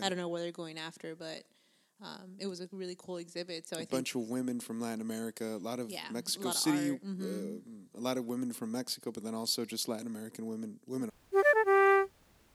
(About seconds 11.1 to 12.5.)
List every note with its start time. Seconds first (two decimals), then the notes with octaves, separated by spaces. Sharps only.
11.33 G4
11.44 D5
11.54 A4
11.65 G4